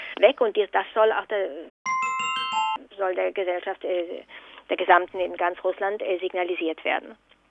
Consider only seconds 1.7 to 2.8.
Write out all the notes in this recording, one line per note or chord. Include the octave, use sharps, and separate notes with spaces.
C6 C7
E6 E7
E6 F7
G6 G7
A5 F7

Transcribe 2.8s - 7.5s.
soll der Gesellschaft, äh, der Gesamten in ganz Russland äh, signalisiert werden.